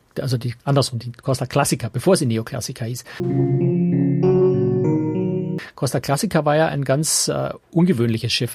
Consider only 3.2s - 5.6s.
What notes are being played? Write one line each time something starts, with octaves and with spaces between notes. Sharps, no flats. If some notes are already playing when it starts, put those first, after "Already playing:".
Already playing: C3 F#3 F4
C#3
F3
C#3
F#3 F#4
A#2
D#3 A#4
F#3